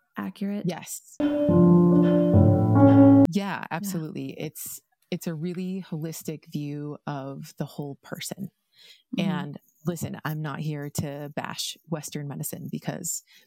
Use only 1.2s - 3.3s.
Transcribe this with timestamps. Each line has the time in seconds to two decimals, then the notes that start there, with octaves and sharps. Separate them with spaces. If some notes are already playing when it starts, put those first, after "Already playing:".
Already playing: D4
1.48 F3
1.92 D4
2.33 A2
2.75 C#4